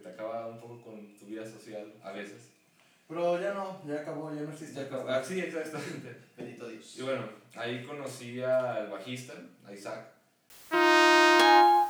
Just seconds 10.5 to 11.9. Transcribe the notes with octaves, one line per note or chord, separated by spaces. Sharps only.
D#4 F4
G#5